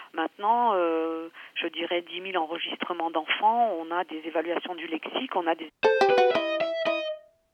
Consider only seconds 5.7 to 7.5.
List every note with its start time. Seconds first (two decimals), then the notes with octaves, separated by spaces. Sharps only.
5.84 A4 C5
6.01 G4
6.10 B4
6.18 F#4
6.31 E5
6.35 E4 D#5
6.61 E5
6.86 E4 D#5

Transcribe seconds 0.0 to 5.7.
maintenant, je dirais, 10 000 enregistrements d'enfants, on a des évaluations du lexique, on a des